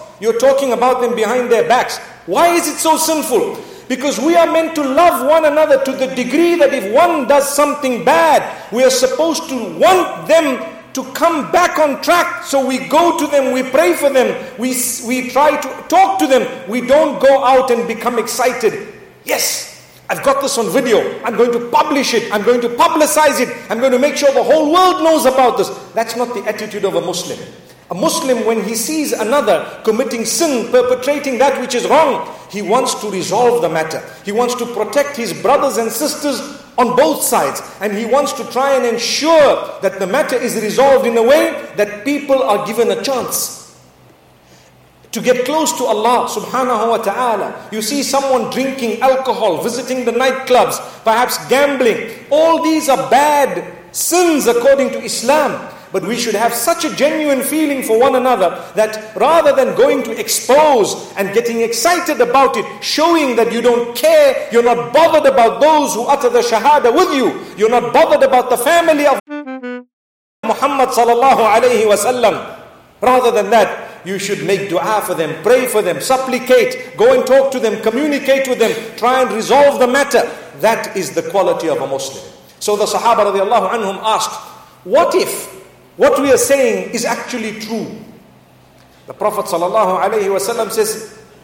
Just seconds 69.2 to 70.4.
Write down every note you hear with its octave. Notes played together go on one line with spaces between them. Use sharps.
D4
C4
B3